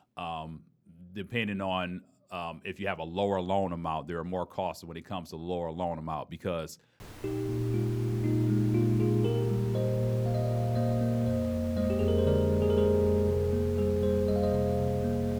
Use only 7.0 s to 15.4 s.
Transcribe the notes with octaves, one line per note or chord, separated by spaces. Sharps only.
A#2 D#4 G4
A#2
G#3 F4
A#2
A#2 D#4
G#3
A#2 F4
A#2 F4 G#4
A#2 G4 A#4
G3
A#2 C5 D#5
A#2
A#3 F5
D#5
D5 F5
A#2
A#3 C5 D#5
A#3
F2 C5 D#5
F2
G#3 C5 D#5
G4
F2 G#4
A#4
C5
D3 A#4 D5
G#3
G#4
A#4
G#3 G#4 C5
F2
C3
A#3
G3 G#4 C5
G3 G#4 C5
G3 D#5
F5
C5 D#5
C3
C3
A#3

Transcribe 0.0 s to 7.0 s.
Um, depending on um, if you have a lower loan amount, there are more costs when it comes to lower loan amount because